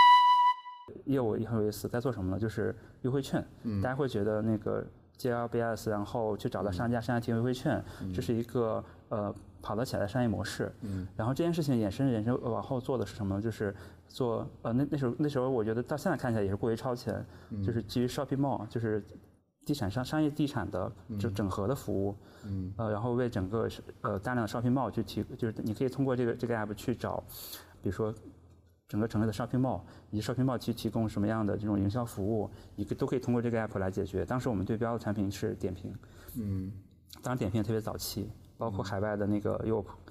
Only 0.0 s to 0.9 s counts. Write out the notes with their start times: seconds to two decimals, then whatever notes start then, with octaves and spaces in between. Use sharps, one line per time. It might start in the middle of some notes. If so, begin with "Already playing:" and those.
Already playing: B5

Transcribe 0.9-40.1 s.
业务也很有意思，在做什么呢？就是优惠券，嗯大家会觉得那个。接 LBS，然后去找到商家，商家提优惠券，这是一个呃跑得起来的商业模式。嗯。然后这件事情衍生衍生往后做的是什么呢？就是做呃那那时候那时候我觉得到现在看起来也是过于超前，就是基于 Shopping Mall，就是 地产商商业地产的就整合的服务。嗯。呃，然后为整个 呃大量的 Shopping Mall 去提，就是你可以通过这个这个 App 去找，比如说。整个城市的 shopping mall 以及 shopping mall 去提供什么样的这种营销服务，一个都可以通过这个 app 来解决。当时我们对标的产品是点评，嗯，当然点评也特别早期。包括海外的那个 Yop，